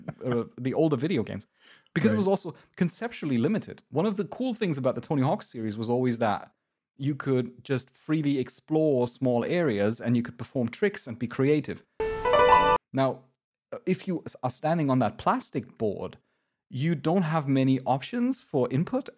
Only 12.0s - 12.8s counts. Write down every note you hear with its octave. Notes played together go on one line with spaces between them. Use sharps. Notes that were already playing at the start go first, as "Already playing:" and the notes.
Already playing: A4
B4
D5
B4
A5
B5